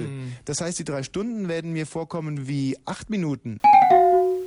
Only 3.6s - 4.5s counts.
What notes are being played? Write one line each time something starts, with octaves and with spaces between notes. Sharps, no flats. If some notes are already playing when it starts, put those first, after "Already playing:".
G#5
G5
F#5
F#4 F5
F#4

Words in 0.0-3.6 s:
Mhm. Das heißt, die drei Stunden werden mir vorkommen wie acht Minuten.